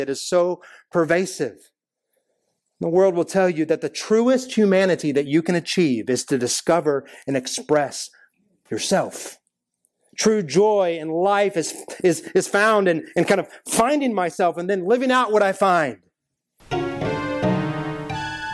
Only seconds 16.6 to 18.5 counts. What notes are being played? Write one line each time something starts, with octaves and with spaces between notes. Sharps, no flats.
C#4 F4 F#4 A#4
D#2 A3 D4 C5
B1 D3 D#3 A3 D#4 D#5
G5 A5 F#6 G#6